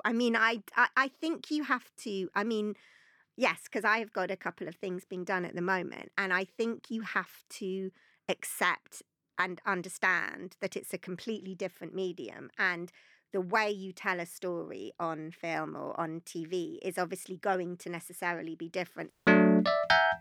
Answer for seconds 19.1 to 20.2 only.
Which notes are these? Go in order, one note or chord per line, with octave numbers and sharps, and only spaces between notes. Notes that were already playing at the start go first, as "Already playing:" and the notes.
F#3 A3 D4
D5 E5
E5 F#5 G#5 A#5 G6